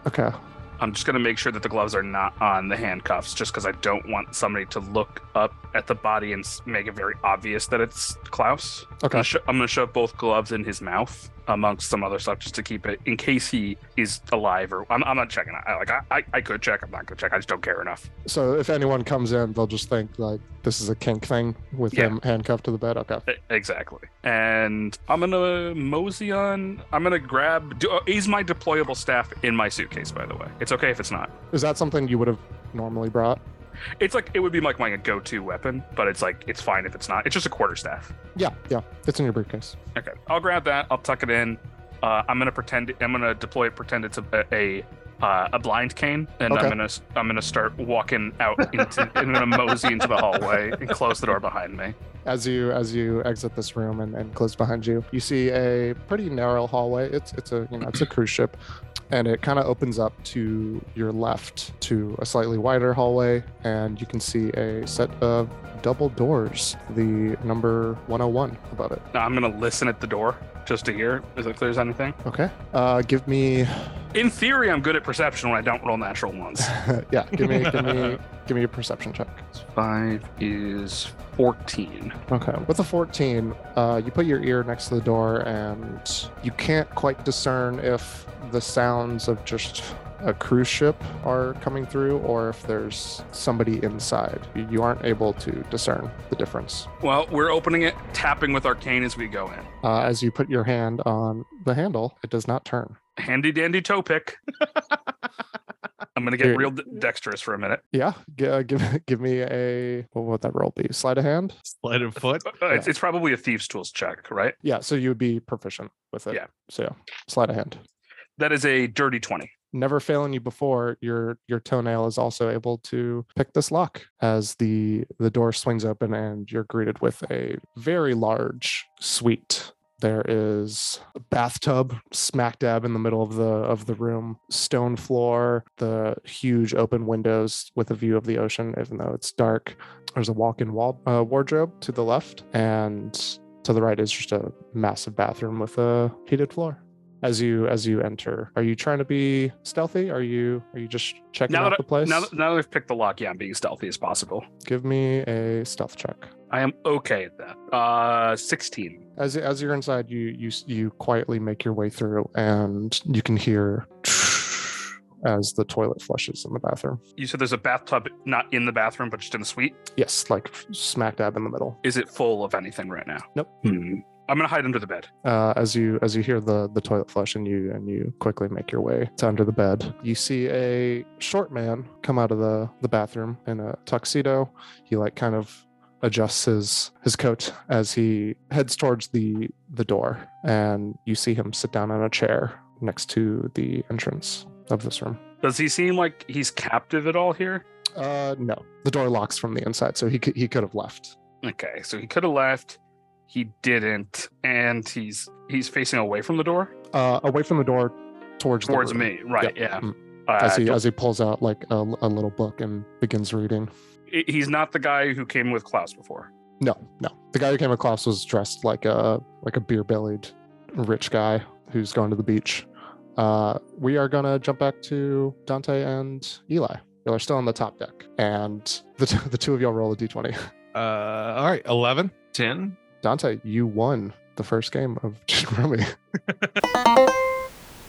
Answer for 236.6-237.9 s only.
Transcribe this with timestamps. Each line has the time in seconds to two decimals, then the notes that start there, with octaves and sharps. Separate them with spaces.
236.64 B4
236.75 B3
236.86 A#3
236.96 C4
237.07 C5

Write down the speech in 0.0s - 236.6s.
okay. I'm just gonna make sure that the gloves are not on the handcuffs, just because I don't want somebody to look up at the body and make it very obvious that it's Klaus. I'm Okay. sho- I'm gonna shove both gloves in his mouth, amongst some other stuff, just to keep it in case he is alive. Or I'm, I'm not checking. I like I, I could check. I'm not gonna check. I just don't care enough. So if anyone comes in, they'll just think, like, this is a kink thing with Yeah. him handcuffed to the bed. Okay. Exactly. And I'm gonna mosey on. I'm gonna grab. Do, uh, is my deployable staff in my suitcase? By the way, it's okay if it's not. Is that something you would have normally brought? It's like it would be like my go-to weapon, but it's like it's fine if it's not. It's just a quarter staff. Yeah, yeah. It's in your briefcase. Okay, I'll grab that. I'll tuck it in. Uh, I'm gonna pretend. I'm gonna deploy it. Pretend it's a a, uh, a blind cane, and Okay. I'm gonna I'm gonna start walking out into. I'm gonna mosey into the hallway and close the door behind me. As you as you exit this room and, and close behind you, you see a pretty narrow hallway. It's it's a you know it's a cruise ship, and it kind of opens up to your left to a slightly wider hallway, and you can see a set of double doors. The number 101 above it. I'm gonna listen at the door just to hear if there's anything. Okay. Uh, give me In theory, I'm good at perception when I don't roll natural ones. yeah. Give me give me give me a perception check. Five is fourteen. Okay. With a 14, uh, you put your ear next to the door and you can't quite discern if the sounds of just a cruise ship are coming through or if there's somebody inside. You, you aren't able to discern the difference. Well, we're opening it, tapping with arcane as we go in. Uh, as you put your hand on the handle, it does not turn. Handy dandy toe pick. I'm I'm gonna get Here. real dexterous for a minute. Yeah, g- uh, give give me a what would that roll be? Sleight of hand. Sleight of foot. Uh, it's, it's probably a thieves' tools check, right? Yeah, so you would be proficient with it. Yeah. So yeah, sleight of hand. That is a dirty twenty. Never failing you before, your your toenail is also able to pick this lock as the the door swings open and you're greeted with a very large suite. There is a bathtub smack dab in the middle of the of the room, stone floor, the huge open windows with a view of the ocean, even though it's dark. There's a walk-in wall uh, wardrobe to the left, and to the right is just a massive bathroom with a heated floor as you as you enter are you trying to be stealthy are you are you just checking Now out the place Now, that- now that I've picked the lock, yeah, I'm being stealthy as possible. give me a stealth check I am okay at that. Uh, sixteen. as as you're inside you you you quietly make your way through and you can hear as the toilet flushes in the bathroom You said there's a bathtub not in the bathroom, but just in the suite. yes like smack dab in the middle Is it full of anything right now? Nope. Hmm. I'm gonna hide under the bed. uh, as you as you hear the the toilet flush and you and you quickly make your way to under the bed you see a short man come out of the the bathroom in a tuxedo he like kind of adjusts his his coat as he heads towards the the door and you see him sit down on a chair next to the entrance of this room Does he seem like he's captive at all here? uh no the door locks from the inside so he could he could have left Okay, so he could have left. He didn't, and he's he's facing away from the door uh away from the door towards towards room. me. Right? Yeah. Mm. Uh, as he as he pulls out like a, a little book and begins reading he's not the guy who came with Klaus before. No, no. The guy who came with Klaus was dressed like a like a beer bellied rich guy who's going to the beach. Uh, we are gonna jump back to Dante and Eli. Y'all are still on the top deck, and the t- the two of y'all roll a d20. Uh, all right, eleven. 10? Dante, you won the first game of Rummy.